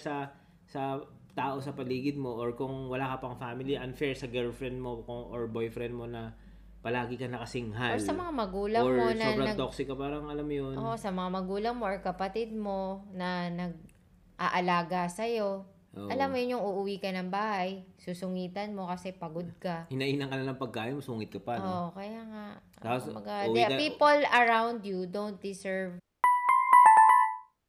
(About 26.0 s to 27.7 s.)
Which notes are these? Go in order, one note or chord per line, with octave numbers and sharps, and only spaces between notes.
B5
C6
B5
A5
A5
B5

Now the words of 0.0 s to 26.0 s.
sa sa tao sa paligid mo or kung wala ka pang family, unfair sa girlfriend mo kung, or boyfriend mo na palagi ka nakasinghal. Or sa mga magulang or mo na sobrang nag- toxic ka, parang alam mo yun. Oo, sa mga magulang mo or kapatid mo na nag-aalaga sa'yo. Oo. Alam mo yun yung uuwi ka ng bahay, susungitan mo kasi pagod ka. Hinainan ka na ng pagkain, masungit ka pa, no? Oo, kaya nga. Tapos, uwi the ka- people around you don't deserve